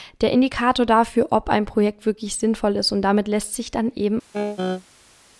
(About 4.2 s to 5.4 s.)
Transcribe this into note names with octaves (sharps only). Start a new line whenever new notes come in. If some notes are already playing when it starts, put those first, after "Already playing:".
G#3
F#3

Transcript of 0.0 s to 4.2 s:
der Indikator dafür, ob ein Projekt wirklich sinnvoll ist und damit lässt sich dann eben